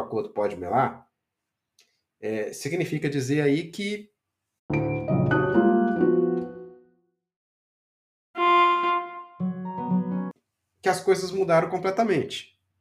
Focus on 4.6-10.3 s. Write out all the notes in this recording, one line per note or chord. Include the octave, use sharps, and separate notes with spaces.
D2 A2 D7
A#1 F#2 C#3 D#5
F#4 G4 C#5 A5 D#6 F#6
G3 G#3 A#3 F4
F3 B3 F#4
F4
F#3
A#5
B3
F#3
C#4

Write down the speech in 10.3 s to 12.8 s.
que as coisas mudaram completamente.